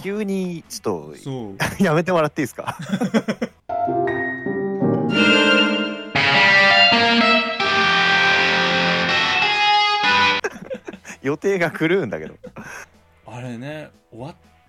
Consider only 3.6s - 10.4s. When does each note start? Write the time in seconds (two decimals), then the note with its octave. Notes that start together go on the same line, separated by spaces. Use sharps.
3.69 E5 F5
3.87 C3 F4 G4
4.07 A#6
4.46 G3
4.80 A#2 D#3 F#3 G4 C#5
5.13 G#3 A3 D4 D#4 A#4 C5 F6
6.16 C#3
6.34 G3
6.71 F5
6.93 A#3
7.21 E5
7.60 F2 G4
9.09 F#4 A4
9.42 G#4
10.04 D4 B4